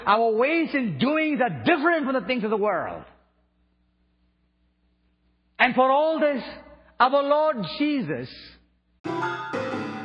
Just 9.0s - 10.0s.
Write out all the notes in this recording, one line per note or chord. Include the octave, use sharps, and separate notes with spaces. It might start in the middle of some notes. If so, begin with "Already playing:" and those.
C2 E3 E4 F4 G4 B5
A5 D#6 F6 F#6 G#6
A1 A#3 B3 C5 B6
A2 D3 G#3 B3